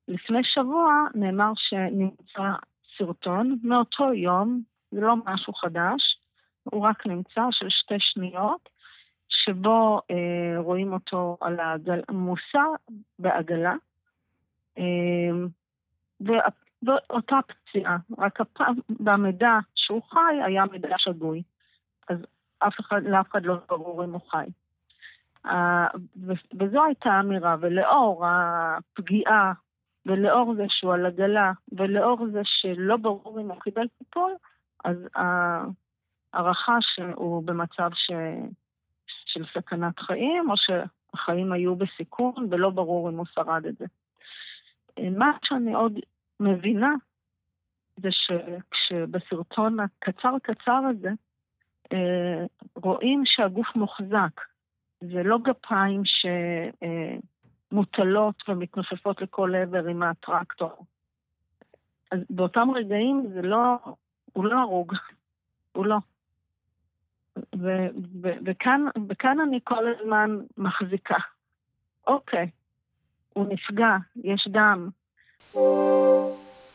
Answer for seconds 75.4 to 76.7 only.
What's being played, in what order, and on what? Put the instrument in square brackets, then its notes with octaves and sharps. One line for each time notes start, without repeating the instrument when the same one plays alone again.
[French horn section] G3 D4 G4 C5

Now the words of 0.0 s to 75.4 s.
לפני שבוע נאמר שנמצא סרטון מאותו יום, זה לא משהו חדש, הוא רק נמצא של שתי שניות, שבו אה, רואים אותו על העגל, מוסע בעגלה, אה, ואותה פציעה, רק הפעם במידע שהוא חי היה מידע שגוי. אז אף אחד, לאף אחד לא ברור אם הוא חי. וזו הייתה האמירה, ולאור הפגיעה, ולאור זה שהוא על עגלה, ולאור זה שלא ברור אם הוא קיבל טיפול, אז ההערכה שהוא במצב ש... של סכנת חיים, או שהחיים היו בסיכון, ולא ברור אם הוא שרד את זה. מה שאני עוד מבינה, זה שכשבסרטון הקצר-קצר הזה, רואים שהגוף מוחזק. זה לא גפיים שמוטלות ומתנופפות לכל עבר עם הטרקטור. אז באותם רגעים זה לא, הוא לא הרוג, הוא לא. ו- ו- וכאן, וכאן אני כל הזמן מחזיקה. אוקיי, הוא נפגע, יש דם,